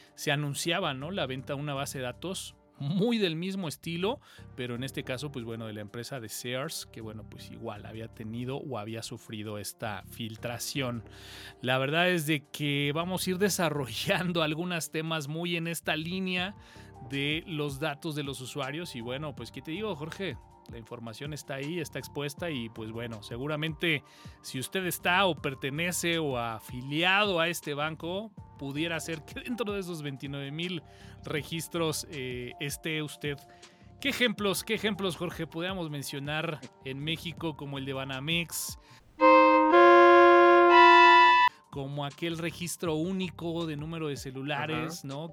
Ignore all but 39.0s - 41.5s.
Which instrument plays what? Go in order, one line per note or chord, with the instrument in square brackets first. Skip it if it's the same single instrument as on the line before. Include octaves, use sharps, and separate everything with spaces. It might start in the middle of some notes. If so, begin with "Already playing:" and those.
[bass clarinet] D#4 [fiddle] C5
[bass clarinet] F4 [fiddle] C#5
[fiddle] A5 B5